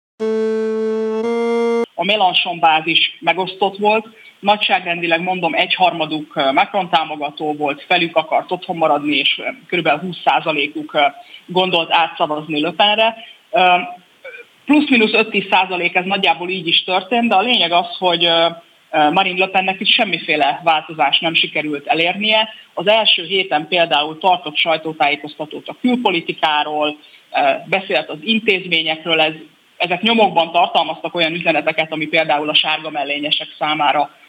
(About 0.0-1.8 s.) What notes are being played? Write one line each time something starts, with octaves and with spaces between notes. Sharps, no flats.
A3
A#3